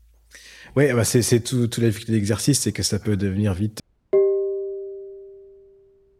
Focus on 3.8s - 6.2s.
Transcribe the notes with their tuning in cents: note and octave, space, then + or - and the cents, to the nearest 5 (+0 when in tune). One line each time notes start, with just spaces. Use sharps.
G4 +0 D#5 -25